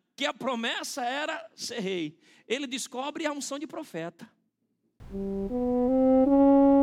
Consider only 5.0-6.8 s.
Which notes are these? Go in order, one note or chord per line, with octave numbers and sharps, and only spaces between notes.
G3
B3
C4
C#4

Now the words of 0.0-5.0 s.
que a promessa era ser rei. Ele descobre a unção de profeta.